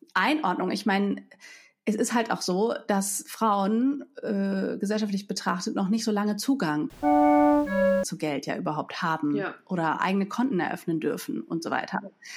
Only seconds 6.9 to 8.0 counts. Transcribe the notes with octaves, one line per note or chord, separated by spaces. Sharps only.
D4 F#5
G3 C#5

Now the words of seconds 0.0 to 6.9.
Einordnung. Ich meine, es ist halt auch so, dass Frauen äh, gesellschaftlich betrachtet noch nicht so lange Zugang